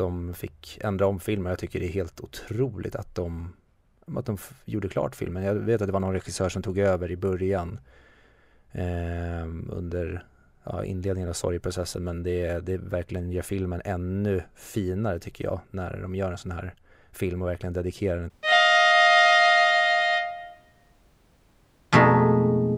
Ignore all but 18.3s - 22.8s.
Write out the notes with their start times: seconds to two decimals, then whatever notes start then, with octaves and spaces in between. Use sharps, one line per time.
18.45 D#5 F5
21.92 F2 B2 G#3 A3 D#4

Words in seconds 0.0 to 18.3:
de fick ändra om filmen. Jag tycker det är helt otroligt att de, att de gjorde klart filmen. Jag vet att det var någon regissör som tog över i början eh, under ja, inledningen av sorgprocessen men det, det verkligen gör filmen ännu finare tycker jag när de gör en sån här film och verkligen dedikerar den